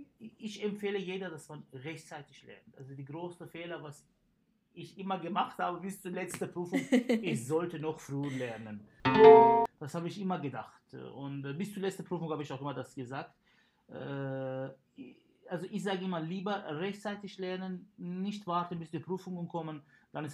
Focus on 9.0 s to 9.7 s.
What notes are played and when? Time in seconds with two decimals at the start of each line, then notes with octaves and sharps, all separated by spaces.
9.05 C3
9.14 A3
9.24 A#3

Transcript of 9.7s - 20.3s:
Das habe ich immer gedacht. Und äh, bis zur letzten Prüfung habe ich auch immer das gesagt. Äh, also ich sage immer, lieber rechtzeitig lernen, nicht warten, bis die Prüfungen kommen, dann ist